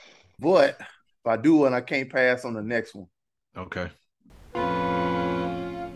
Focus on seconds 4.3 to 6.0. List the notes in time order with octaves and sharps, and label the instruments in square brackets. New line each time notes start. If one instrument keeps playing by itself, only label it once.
[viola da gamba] F2 A2 C#4 [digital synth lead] F4 [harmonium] B4